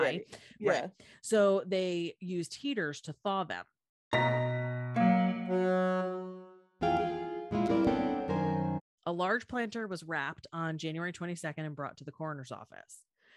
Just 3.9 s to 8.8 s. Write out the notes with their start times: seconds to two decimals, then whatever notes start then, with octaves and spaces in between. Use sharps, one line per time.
4.13 B2 D#5 A#5 B6
4.96 F#3 A#3
5.48 F#3
6.81 F2 E3 F4 G#4 F5 G5
6.99 F4 G#4
7.51 A#2 G#3 E4 F4
7.69 G3 C4 E4 A#4 B4 D5
7.87 B3 C4 D4 A4 C#5 G5
8.28 F#2 D#3 A#4 C5 G#5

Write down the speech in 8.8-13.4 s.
A large planter was wrapped on January 22nd and brought to the coroner's office.